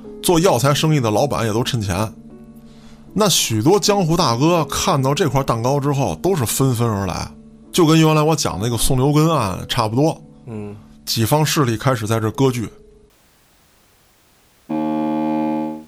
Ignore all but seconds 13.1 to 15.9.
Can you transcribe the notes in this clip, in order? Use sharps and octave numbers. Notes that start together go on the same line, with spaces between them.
D#2